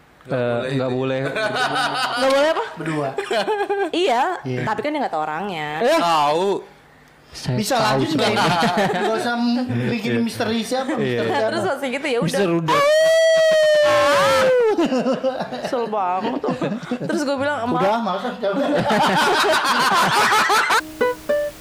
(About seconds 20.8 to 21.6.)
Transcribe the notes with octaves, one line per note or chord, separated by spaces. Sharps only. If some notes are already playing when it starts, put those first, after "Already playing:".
Already playing: D#4
B4
D5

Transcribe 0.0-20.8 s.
Nggak boleh. Gak boleh apa? berdua. iya, Iya. tapi kan dia nggak tahu orangnya. Eh, Tahu. Saya Bisa lanjut nggak? Gak usah bikin misteri siapa, misteri Nah, siapa. terus pas gitu ya udah. rudet. Kesel banget tuh. Terus gue bilang, "Maaf, Udah, males